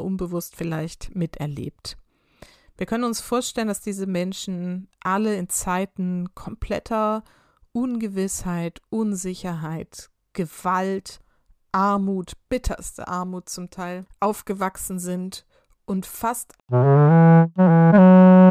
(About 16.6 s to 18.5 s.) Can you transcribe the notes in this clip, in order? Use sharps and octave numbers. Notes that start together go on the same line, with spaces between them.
B2
C#3
D3
E3
F#3
E3
G#3
F#3